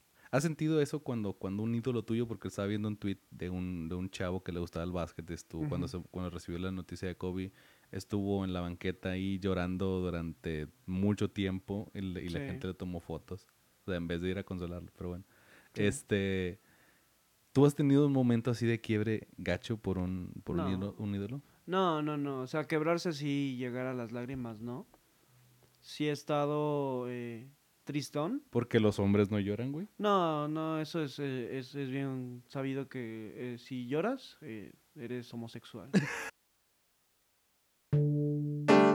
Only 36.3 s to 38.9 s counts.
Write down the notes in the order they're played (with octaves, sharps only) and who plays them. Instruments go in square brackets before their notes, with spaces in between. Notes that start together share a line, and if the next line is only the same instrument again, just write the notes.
[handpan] D3
[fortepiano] G3 A3 D4